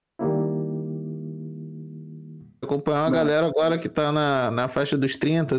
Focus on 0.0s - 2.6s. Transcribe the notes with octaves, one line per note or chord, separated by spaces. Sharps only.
D#3 G3 A#3 E4